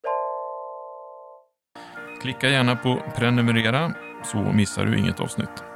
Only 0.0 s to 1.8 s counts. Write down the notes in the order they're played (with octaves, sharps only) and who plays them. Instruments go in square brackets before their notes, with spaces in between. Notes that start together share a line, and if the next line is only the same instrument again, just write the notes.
[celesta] A#4 C5 D5 E5 A5 C6